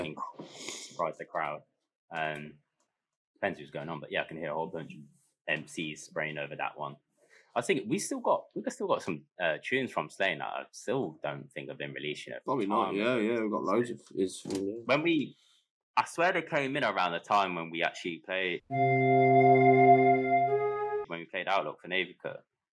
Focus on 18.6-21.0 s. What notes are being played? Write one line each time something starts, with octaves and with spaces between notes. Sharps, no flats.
C3 F5
G#4